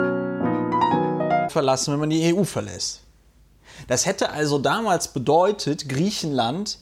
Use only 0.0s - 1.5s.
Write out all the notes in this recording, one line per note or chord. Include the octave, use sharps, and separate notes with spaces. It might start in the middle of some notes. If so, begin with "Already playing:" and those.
Already playing: B2 F#3 C#4 F6
A#2 F3 B3 D#4
B5
A#5
D#3 F#3 B3 G#5
D#5
F5